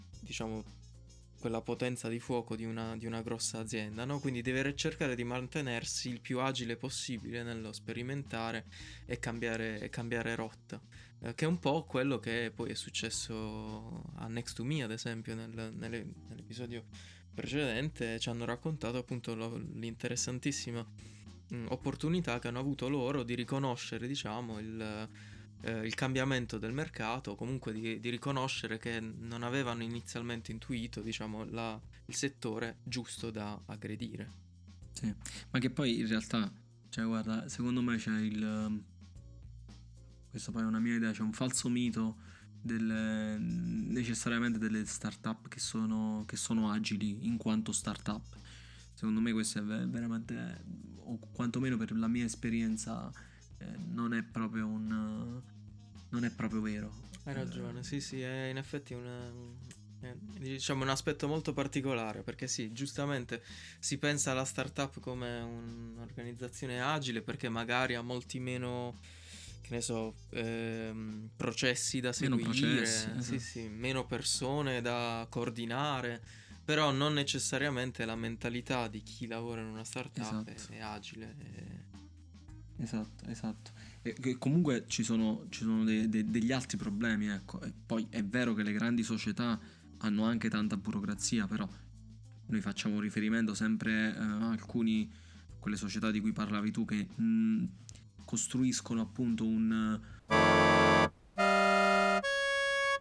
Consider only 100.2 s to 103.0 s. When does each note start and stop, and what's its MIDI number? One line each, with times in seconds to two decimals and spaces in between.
100.31 101.05 41
100.31 101.05 51
100.31 101.05 57
100.31 101.05 73
100.31 101.05 83
100.31 101.05 86
101.38 102.18 55
101.38 102.18 75
101.38 102.18 77
102.24 102.95 73
102.24 102.95 85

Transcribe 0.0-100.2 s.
diciamo, quella potenza di fuoco di una, di una grossa azienda, no? quindi deve cercare di mantenersi il più agile possibile nello sperimentare e cambiare, e cambiare rotta, eh, che è un po' quello che poi è successo a Next to Me, ad esempio, nel, nelle, nell'episodio precedente, ci hanno raccontato appunto lo, l'interessantissima mh, opportunità che hanno avuto loro di riconoscere, diciamo, il, eh, il cambiamento del mercato, comunque di, di, riconoscere che non avevano inizialmente intuito, diciamo, la, il settore giusto da aggredire. Sì, ma che poi in realtà, cioè guarda, secondo me c'è il... Questa poi è una mia idea, c'è un falso mito delle, necessariamente delle startup che sono, che sono agili in quanto startup. Secondo me questo è veramente, o quantomeno per la mia esperienza, eh, non è proprio un... non è proprio vero. Hai ragione, eh, sì sì, è in effetti una, diciamo un aspetto molto particolare perché sì, giustamente si pensa alla startup come un'organizzazione agile perché magari ha molti meno che ne so, ehm, processi da seguire, meno, processi, sì, esatto. sì, meno persone da coordinare, però non necessariamente la mentalità di chi lavora in una startup esatto. è, è, agile. È... Esatto, esatto. E comunque ci sono, ci sono de, de, degli altri problemi, ecco. E poi è vero che le grandi società hanno anche tanta burocrazia, però noi facciamo riferimento sempre eh, a alcuni, quelle società di cui parlavi tu, che mh, costruiscono appunto un,